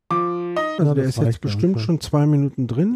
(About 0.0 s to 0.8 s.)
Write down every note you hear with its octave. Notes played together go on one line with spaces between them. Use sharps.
F3 D6
D#4 D#5